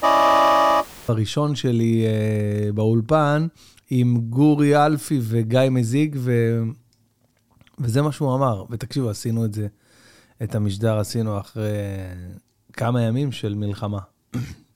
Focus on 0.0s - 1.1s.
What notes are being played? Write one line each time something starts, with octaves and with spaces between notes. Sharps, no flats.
C#4 E4 D5 D#5